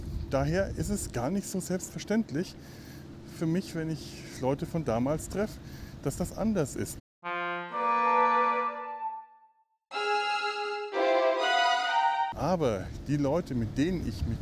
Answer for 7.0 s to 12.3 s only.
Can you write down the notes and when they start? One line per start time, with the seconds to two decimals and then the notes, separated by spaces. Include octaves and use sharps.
7.25 F3
7.73 A#3 B4 D5
8.06 A5
9.94 G#4 E6 F6
10.93 E4 F4 G4 C5
11.40 F5 F#5 B5 D#6 F#6
11.86 G5 A#5